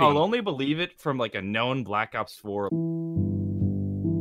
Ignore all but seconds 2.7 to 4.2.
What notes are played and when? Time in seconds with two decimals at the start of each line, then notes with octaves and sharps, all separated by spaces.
2.71 E3
3.16 G1
3.60 G1
4.04 E3